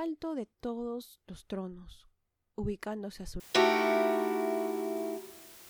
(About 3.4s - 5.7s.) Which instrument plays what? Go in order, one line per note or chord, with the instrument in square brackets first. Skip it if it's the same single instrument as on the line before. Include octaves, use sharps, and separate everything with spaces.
[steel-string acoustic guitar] A3 D#4 E4 F#4 G4 A#4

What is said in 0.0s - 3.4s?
alto de todos los tronos, Ubicándose a su